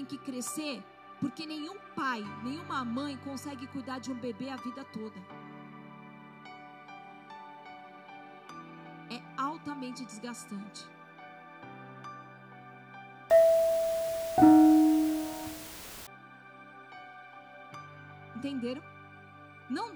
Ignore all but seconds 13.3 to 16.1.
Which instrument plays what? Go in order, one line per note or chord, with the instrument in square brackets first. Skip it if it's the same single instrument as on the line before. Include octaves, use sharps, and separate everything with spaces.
[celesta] E5
[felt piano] D#4 F#5